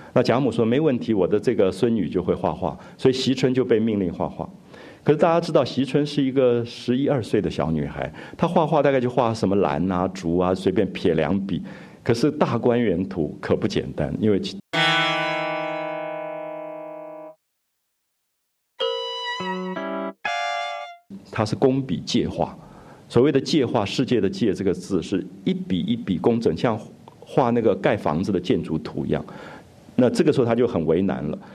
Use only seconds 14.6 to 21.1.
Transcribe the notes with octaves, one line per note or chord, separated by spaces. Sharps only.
D#3 E3
A#4 C5 B5
F#3
G3 C#4 E4
D5 F5 F#5 G#5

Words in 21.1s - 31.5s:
它是工笔借画。所谓的借画，世界的“借”这个字是一笔一笔工整，像画那个盖房子的建筑图一样。那这个时候他就很为难了，